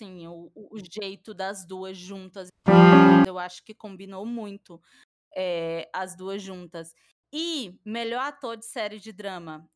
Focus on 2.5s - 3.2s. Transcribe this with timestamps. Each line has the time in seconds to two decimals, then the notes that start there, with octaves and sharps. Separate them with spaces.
2.67 F3 G3
2.92 C#4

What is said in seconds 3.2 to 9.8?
Eu acho que combinou muito é, as duas juntas. E melhor ator de série de drama.